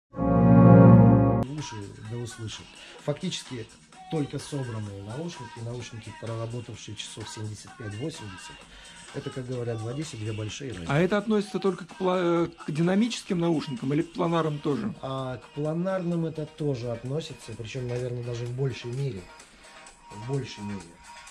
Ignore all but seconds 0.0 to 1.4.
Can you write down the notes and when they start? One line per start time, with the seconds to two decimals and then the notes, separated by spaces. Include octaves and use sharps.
0.16 C2 A#2 F3 A#3 C#4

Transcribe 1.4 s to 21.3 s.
уши да услышат. Фактически только собранные наушники, наушники, проработавшие часов 75-80, это, как говорят в Одессе, две большие разницы. А это относится только к, к динамическим наушникам или к планарам тоже? А к планарным это тоже относится, причем, наверное, даже в большей мере. В большей мере.